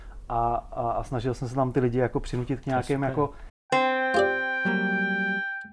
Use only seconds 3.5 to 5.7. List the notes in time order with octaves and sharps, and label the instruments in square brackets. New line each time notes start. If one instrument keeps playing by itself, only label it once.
[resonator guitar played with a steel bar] C4 [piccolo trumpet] G5
[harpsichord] F4 G4 D5
[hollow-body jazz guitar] F#3 G3 A#3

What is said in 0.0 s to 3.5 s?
a, a, a snažil jsem se tam ty lidi jako přinutit k nějakým jako